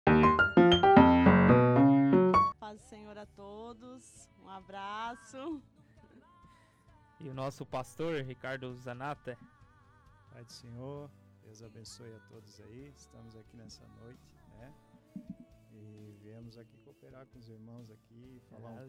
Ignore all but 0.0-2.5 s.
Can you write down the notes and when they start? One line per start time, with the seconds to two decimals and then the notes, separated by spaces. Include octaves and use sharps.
0.07 D#2
0.23 C6
0.39 F6
0.57 F3
0.72 G7
0.83 G4
0.97 F2
1.26 F#1
1.49 B2
1.76 C#3
2.13 F#3
2.34 C#6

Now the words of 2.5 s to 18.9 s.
paz do Senhor a todos. Um abraço. E o nosso pastor, Ricardo Zanata. Pai do Senhor, Deus abençoe a todos aí. Estamos aqui nessa noite, né? E viemos aqui cooperar com os irmãos aqui, falar um Valeu.